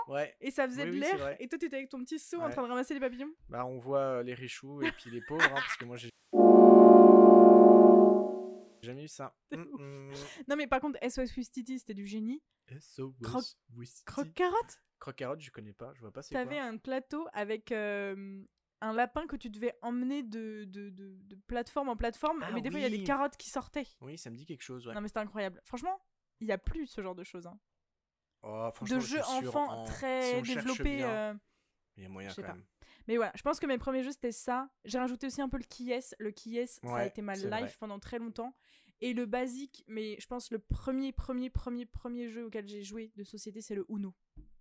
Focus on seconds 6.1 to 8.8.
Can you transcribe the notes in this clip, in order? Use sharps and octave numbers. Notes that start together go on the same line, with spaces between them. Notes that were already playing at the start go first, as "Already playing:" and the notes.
G#3 A#3 D4 F4 F#4